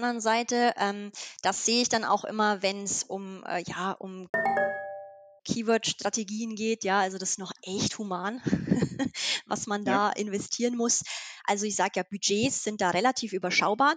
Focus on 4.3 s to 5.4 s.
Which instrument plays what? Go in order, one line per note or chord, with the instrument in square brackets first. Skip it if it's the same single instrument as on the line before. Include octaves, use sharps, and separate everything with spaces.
[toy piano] E5
G5
D5